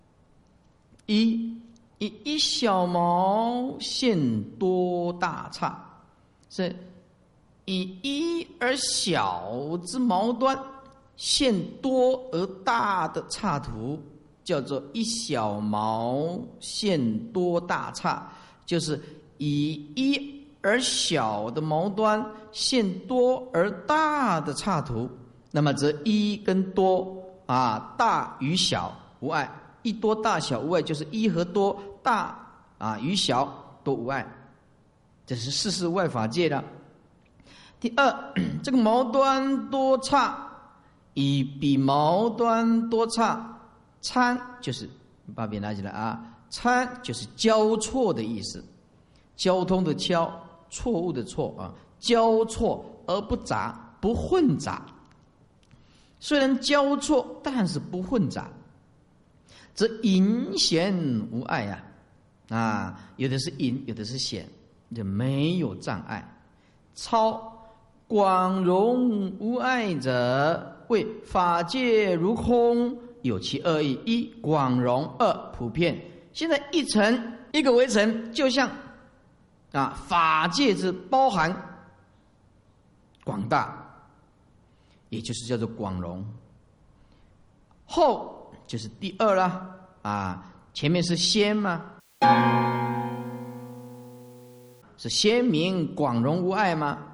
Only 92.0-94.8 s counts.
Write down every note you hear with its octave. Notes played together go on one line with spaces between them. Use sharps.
B2 A#3 C5 G#5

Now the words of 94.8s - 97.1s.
是先明广容无碍吗？